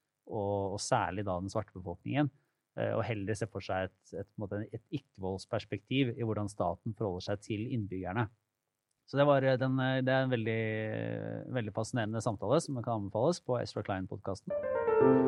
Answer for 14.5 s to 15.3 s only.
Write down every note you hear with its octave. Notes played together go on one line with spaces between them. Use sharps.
D5
C5
A#4
A4
C3 G4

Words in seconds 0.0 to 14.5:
og, og særlig da den svarte befolkningen. eh, Og heller se for seg et, et, et, et ikke-voldsperspektiv i hvordan staten forholder seg til innbyggerne. Så det, var den, det er en veldig, veldig fascinerende samtale som kan anbefales på Ezra Klein-podkasten.